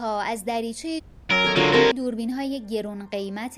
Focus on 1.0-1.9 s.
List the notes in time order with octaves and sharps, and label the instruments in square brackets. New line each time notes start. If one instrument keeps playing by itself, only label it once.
[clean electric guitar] F#2 [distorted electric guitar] A#4
[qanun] A4 C#5 D#5
[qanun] D3 F#3 F4 [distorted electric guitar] G#3 A#3
[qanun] G3 C4 A5 [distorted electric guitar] A#3 D#4 [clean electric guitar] A#4